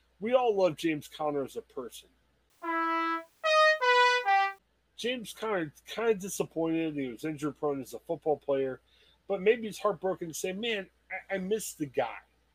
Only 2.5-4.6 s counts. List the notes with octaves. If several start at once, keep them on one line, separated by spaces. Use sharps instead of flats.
E4
D#5
B4
G4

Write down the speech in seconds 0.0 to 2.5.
We all love James Conner as a person.